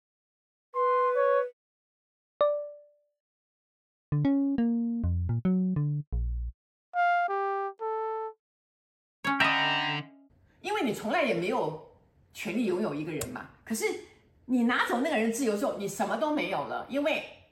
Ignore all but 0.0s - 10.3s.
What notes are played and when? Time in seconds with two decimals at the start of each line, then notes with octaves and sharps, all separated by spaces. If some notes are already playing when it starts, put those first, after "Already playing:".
0.75 B4 C6
1.16 C#5
2.41 D5
4.12 D3
4.25 C#4
4.58 A#3
5.04 F2
5.29 A#2
5.45 F#3
5.76 D3
6.13 A#1
6.95 F5
7.29 G4
7.81 A4
9.24 C#4 C#5
9.40 D3 D#5 E5 G5 A#5 B5